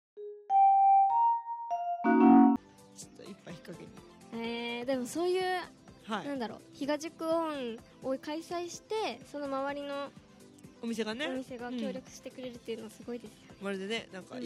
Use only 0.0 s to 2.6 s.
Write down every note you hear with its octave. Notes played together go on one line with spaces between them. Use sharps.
G#4
G5
A#5
F5
A#3 C#4 D#4 F#4 F5
A#3 C#4 E4 F#5